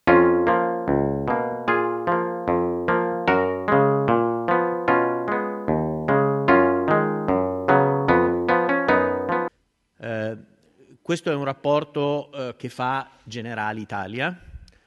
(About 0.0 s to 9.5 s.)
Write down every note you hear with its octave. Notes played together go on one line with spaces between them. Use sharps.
F2 C#4 F4
F3 A#3
C#2
B2 A#3
A#2 F4 G#4
F3 A#3
F2
F3 A#3
F#2 F#4 A#4
C#3 G#3
A#2
F3 B3
B2 C#4 F4
G#3 B3
D#2
C#3 G#3
F#2 C#4 F4
D#3 G#3
F#2
C#3 F#3 B3
F2 B3
F3 B3
C#4
F#2 B3 D#4
F3 B3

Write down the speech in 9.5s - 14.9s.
uh, questo è un rapporto che fa Generali Italia,